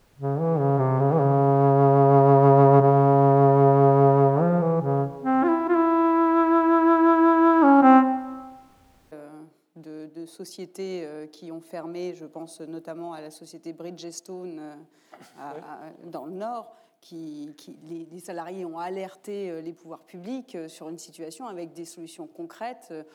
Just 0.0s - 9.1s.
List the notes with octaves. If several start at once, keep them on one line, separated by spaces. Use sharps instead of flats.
C#3
E3
C#3
C3
C#3
E3
C#3
C#3
F3
E3
C#3
C4
F4
E4
F4
E4
C#4
C4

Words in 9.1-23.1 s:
Euh, de, sociétés euh, qui ont fermé, je pense notamment à la société Bridgestone euh, dans le Nord, qui, les, salariés ont alerté euh, les pouvoirs publics sur une situation avec des solutions concrètes.